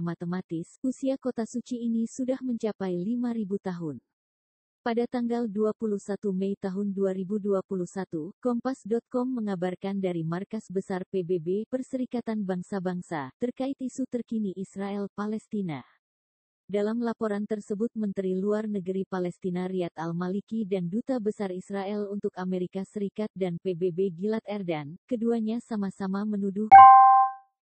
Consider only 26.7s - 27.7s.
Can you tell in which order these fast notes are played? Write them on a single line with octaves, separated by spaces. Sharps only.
G5 G6 C6